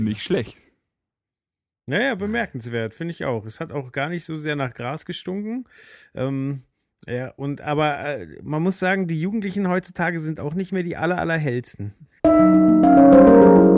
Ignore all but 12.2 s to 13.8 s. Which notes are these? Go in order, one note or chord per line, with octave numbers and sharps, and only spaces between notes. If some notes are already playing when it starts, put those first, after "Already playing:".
D#4 E5
F#3
D#4
A#3
C#4 F5
C#4 C#5
G3 C5
A#3 A#4
F#3 G#4
E4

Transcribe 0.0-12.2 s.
Nicht schlecht. Naja, bemerkenswert, finde ich auch. Es hat auch gar nicht so sehr nach Gras gestunken. Ähm, ja, und aber äh, man muss sagen, die Jugendlichen heutzutage sind auch nicht mehr die aller, allerhellsten.